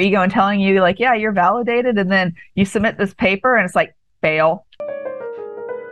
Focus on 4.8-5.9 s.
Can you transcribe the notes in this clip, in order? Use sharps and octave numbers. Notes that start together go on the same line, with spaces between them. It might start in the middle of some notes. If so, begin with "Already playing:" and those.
Already playing: D5
C#5
C5
A#4
G#4
A#4
B4